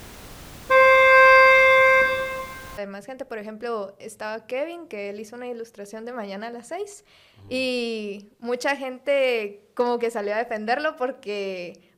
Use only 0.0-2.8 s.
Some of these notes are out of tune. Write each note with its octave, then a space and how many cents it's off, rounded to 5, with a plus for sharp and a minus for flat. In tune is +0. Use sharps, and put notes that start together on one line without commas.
C5 +10 D6 -20